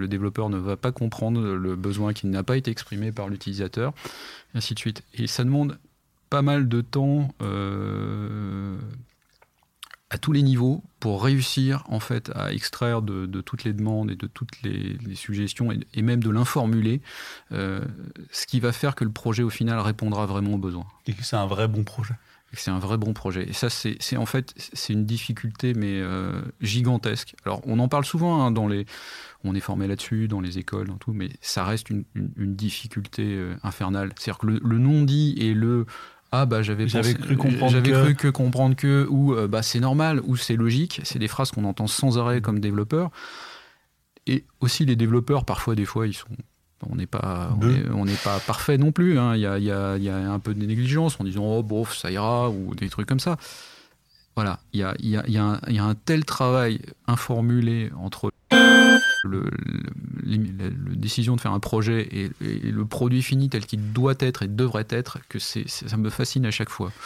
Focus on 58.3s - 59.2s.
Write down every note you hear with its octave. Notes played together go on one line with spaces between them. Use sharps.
A#3 C4 G6